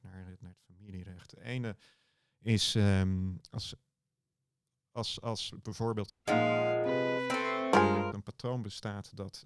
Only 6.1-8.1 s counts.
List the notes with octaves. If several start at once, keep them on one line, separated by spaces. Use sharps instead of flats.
A#2 F3 G#3 D#4 F5 F#5
C3 B4
A3 C4
G2 F3 G#3 F4 A#4 G#5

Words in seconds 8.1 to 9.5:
een patroon bestaat dat,